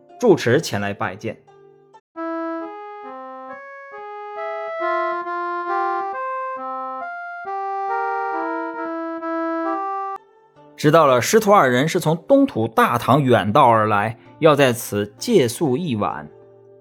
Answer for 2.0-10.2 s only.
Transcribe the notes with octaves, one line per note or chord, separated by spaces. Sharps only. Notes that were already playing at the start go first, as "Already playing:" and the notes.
E4
G#4
C4
C#5
G#4
E5
F4
F4
G4
C5
C4
F5
G4
A#4
E4
E4
E4
G4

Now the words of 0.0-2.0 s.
住持前来拜见，